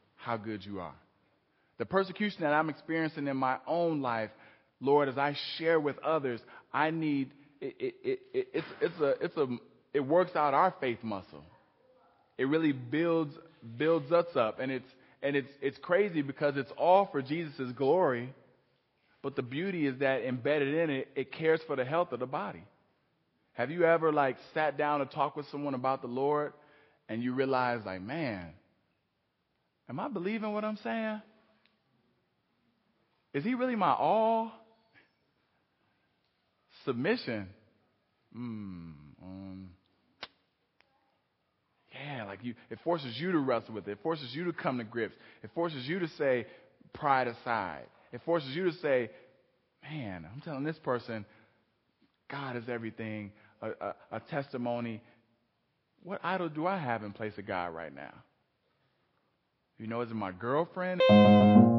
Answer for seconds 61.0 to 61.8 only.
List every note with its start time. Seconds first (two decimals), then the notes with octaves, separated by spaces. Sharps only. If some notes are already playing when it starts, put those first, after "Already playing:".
Already playing: C5
61.09 G#2
61.25 G#2
61.40 G#2
61.55 A#2